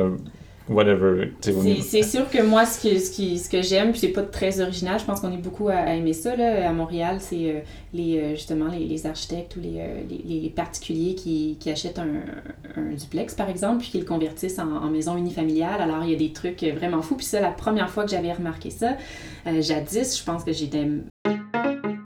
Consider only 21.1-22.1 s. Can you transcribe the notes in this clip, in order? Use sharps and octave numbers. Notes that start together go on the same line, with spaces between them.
G#3
A#3
C#4
G#3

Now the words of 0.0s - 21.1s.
whatever. C'est sûr que moi, ce, que, ce, qui, ce que j'aime, puis c'est pas très original, je pense qu'on est beaucoup à, aimer ça. Là. À Montréal, c'est euh, les, euh, justement les, les, architectes ou les, euh, les, particuliers qui, qui achètent un, un, duplex, par exemple, puis qui le convertissent en, en, maison unifamiliale. Alors, il y a des trucs vraiment fous. Puis ça, la première fois que j'avais remarqué ça, jadis, je pense que j'étais